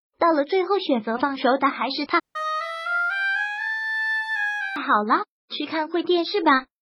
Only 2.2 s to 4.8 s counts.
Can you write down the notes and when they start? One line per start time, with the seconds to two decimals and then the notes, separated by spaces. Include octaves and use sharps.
2.35 D#5
2.60 E5
2.86 F5
3.10 G5
3.35 G#5
3.60 A5
4.36 G#5
4.61 G5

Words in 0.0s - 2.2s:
到了最后选择放手的还是他。